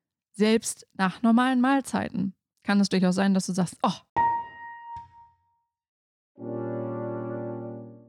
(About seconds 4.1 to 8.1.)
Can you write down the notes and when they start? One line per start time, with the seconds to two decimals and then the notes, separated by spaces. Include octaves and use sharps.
4.17 A#5
6.39 A#2 G3 C#4 D4